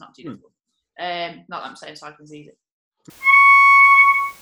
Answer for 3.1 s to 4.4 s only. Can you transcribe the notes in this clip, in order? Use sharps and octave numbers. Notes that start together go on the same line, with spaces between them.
C#6